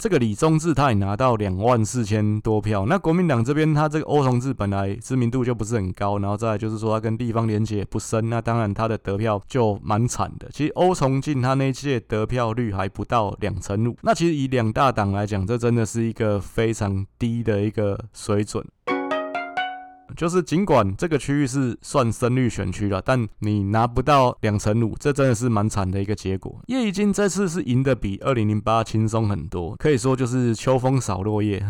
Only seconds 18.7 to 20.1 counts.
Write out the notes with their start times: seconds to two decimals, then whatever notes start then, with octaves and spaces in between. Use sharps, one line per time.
18.87 C#4 F#4 B4 C#6
19.11 D#5
19.35 F5
19.57 F#5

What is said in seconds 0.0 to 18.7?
这个李宗智他也拿到两万四千多票。那国民党这边他这个欧崇智本来知名度就不是很高，然后再就是说他跟地方连结不深，那当然他的得票就蛮惨的。其实欧崇进他那届得票率还不到两成五，那其实以两大党来讲，这真的是一个非常低的一个水准。